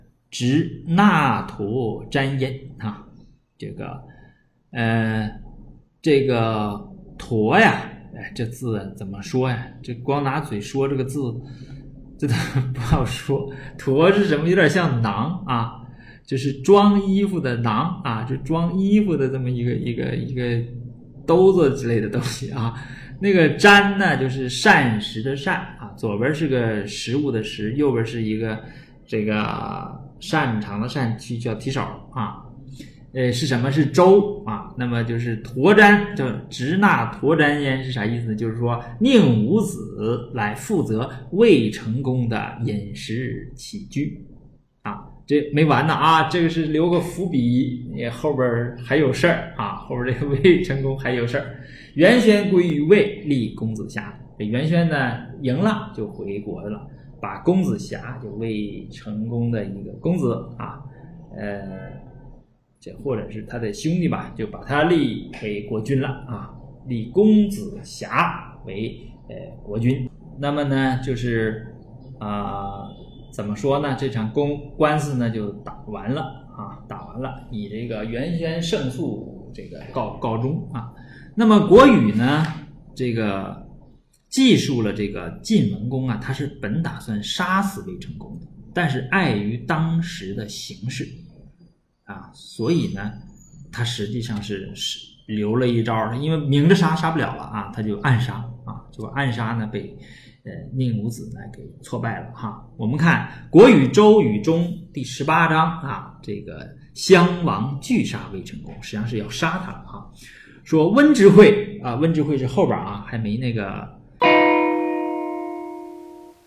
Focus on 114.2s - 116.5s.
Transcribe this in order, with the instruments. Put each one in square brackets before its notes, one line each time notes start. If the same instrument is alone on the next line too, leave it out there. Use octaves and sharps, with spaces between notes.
[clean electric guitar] D#4 F4 B4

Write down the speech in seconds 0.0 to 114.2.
执那陀瞻焉啊，这个呃，这个陀呀，哎，这字怎么说呀？这光拿嘴说这个字。这都不好说，驼是什么？有点像囊啊，就是装衣服的囊啊，就装衣服的这么一个一个一个兜子之类的东西啊。那个毡呢，就是膳食的膳啊，左边是个食物的食，右边是一个这个擅长的擅，去叫提手啊。呃，是什么？是周啊。那么就是驼瞻，叫直纳驼瞻焉是啥意思？就是说宁武子来负责魏成功的饮食起居啊。这没完呢啊，这个是留个伏笔，后边还有事儿啊。后边这个魏成功还有事儿。袁轩归于魏，立公子瑕。这袁轩呢赢了就回国了，把公子瑕就魏成功的一个公子啊，呃。这或者是他的兄弟吧，就把他立为国君了啊，立公子瑕为呃国君。那么呢，就是啊，怎么说呢？这场公官司呢就打完了啊，打完了，以这个原先胜诉这个告告终啊。那么国语呢，这个记述了这个晋文公啊，他是本打算杀死魏成功的但是碍于当时的形势啊，所以呢，他实际上是是留了一招，因为明着杀杀不了了啊，他就暗杀啊，就暗杀呢被呃宁武子呢给挫败了哈。我们看《国语周语》中第十八章啊，这个襄王拒杀魏成功，实际上是要杀他了哈。说温之会啊，温之会是后边啊，还没那个